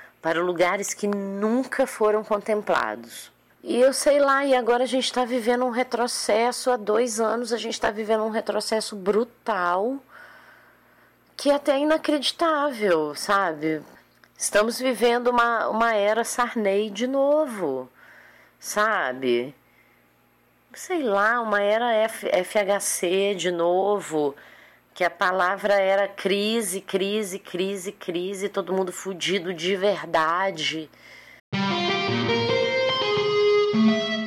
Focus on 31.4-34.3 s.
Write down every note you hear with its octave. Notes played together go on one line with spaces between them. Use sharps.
G3
F4
G4
A#2
A#4
C5
C6
G#4
G#4
A3
E5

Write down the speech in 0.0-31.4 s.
para lugares que nunca foram contemplados. E eu sei lá, e agora a gente está vivendo um retrocesso, há dois anos a gente está vivendo um retrocesso brutal, que é até inacreditável, sabe? Estamos vivendo uma, uma era Sarney de novo, sabe? Sei lá, uma era F, FHC de novo, que a palavra era crise, crise, crise, crise, todo mundo fudido de verdade